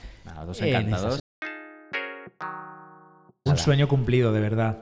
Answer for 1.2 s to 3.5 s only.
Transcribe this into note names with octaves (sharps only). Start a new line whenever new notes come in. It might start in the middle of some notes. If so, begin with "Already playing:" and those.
D#4 F4 G#4 A5
C#4 F#4 G#4 A#4 C5 C#5
D#3 F#3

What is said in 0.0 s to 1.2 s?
Nada, dos en encantados.